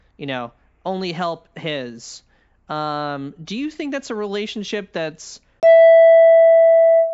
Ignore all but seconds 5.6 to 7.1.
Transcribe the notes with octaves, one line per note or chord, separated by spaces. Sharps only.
E5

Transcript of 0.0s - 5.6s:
you know, only help his. Um, do you think that's a relationship that's